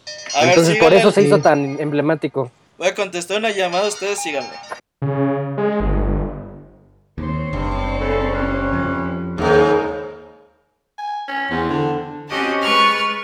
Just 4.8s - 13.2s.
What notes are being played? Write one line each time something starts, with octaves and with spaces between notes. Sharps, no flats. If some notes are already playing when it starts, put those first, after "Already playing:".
C#3
G#3
G1
D#2 C4 C5 C#5
F#1 G2
C#3 E4 A4
E3 G3 C#4
F2
D#2 G#2 C#3 F#3 A#3 A4 A#4 D#5
G#5
C#4
E2 C4
D3
C4 C#4 F#4 G4 D#5 A5
G#3 B4 C#6 F6 A6